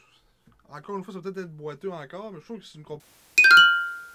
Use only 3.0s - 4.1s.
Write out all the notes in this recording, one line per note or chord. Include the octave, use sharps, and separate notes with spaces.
D#7
G6
F6
F#7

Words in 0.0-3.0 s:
encore une fois, ça va peut-être être boiteux encore, mais je trouve que c'est une,